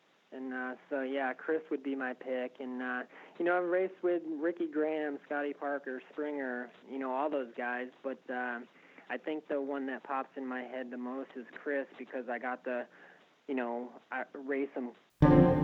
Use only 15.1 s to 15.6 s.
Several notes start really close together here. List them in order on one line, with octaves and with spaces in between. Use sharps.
D3 C#4 F3 C4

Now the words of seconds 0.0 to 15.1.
And uh, so, yeah, Chris would be my pick. And, uh, you know, I've raced with Ricky Graham, Scotty Parker, Springer, you know, all those guys. But uh, I think the one that pops in my head the most is Chris because I got to, you know, I race him